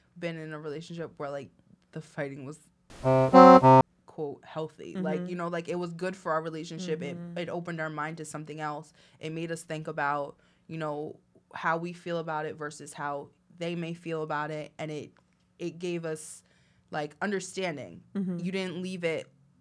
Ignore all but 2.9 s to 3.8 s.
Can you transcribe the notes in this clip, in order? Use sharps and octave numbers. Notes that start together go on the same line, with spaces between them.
C3
F#3 C4
C3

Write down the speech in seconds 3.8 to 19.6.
quote healthy. Like, Mhm. you know, like it was good for our relationship. Mhm. It it opened our mind to something else. It made us think about, you know, how we feel about it versus how they may feel about it and it it gave us like understanding. Mm-hmm. You didn't leave it